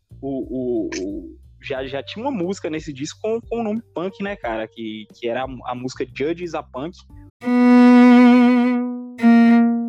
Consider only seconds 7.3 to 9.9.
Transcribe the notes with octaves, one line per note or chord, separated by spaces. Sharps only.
B3
A#3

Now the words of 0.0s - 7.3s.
o, o, já, já tinha uma música nesse disco com, com o nome punk, né, cara? Que, que era a, a música Judges a Punk,